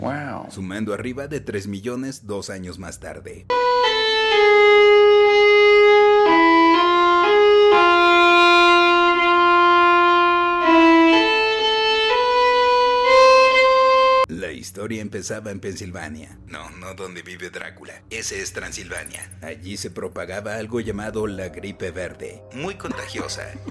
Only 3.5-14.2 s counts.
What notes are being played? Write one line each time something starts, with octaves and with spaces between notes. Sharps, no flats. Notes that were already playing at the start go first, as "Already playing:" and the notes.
Already playing: B4
A4
G#4
G#4
E4
F4
G#4
F4
F4
E4
A4
A4
B4
C5
C5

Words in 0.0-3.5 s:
Wow. Sumando arriba de 3 millones dos años más tarde.